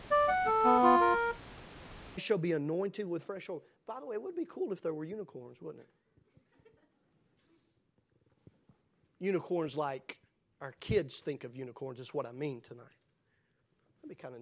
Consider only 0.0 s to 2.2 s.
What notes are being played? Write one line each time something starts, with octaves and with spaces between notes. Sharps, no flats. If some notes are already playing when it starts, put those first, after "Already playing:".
D5
F#5
A4
B3
F4
A#4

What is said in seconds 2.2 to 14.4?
shall be anointed with fresh oil. By the way, it would be cool if there were unicorns, wouldn't it? unicorns like our kids think of unicorns, is what I mean tonight. That'd be kind of